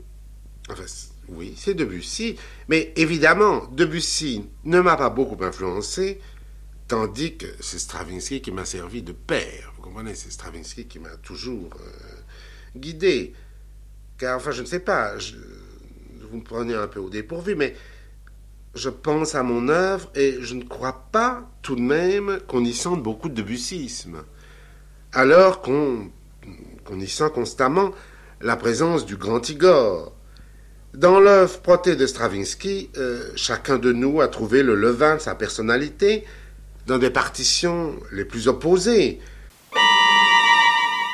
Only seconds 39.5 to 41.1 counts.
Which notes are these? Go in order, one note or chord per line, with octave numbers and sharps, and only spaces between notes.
A#5 B5 D6